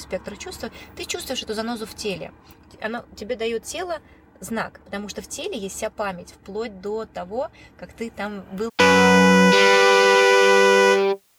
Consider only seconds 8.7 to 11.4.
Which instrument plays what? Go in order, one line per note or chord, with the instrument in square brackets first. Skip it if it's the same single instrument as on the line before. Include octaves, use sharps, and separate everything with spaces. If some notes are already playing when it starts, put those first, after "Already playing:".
[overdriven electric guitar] F#2 [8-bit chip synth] B4
[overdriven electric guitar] G3